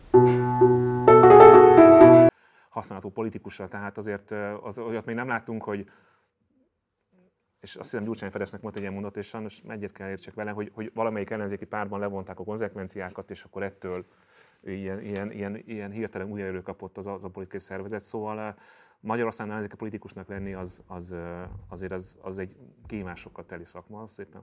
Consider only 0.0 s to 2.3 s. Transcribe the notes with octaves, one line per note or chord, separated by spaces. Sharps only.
B2
B2
B2 A4
F#4
G#4
A4
G#4
B2 F#4
E4
B2 E4